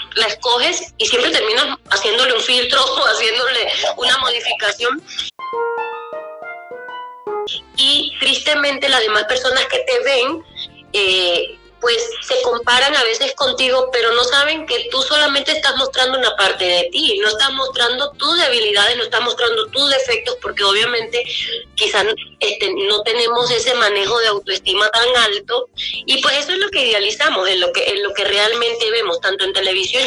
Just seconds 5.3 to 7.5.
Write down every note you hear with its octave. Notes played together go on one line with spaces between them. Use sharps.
C6
A#4
A5
D#6
D#5
F5
B4
B5
G#4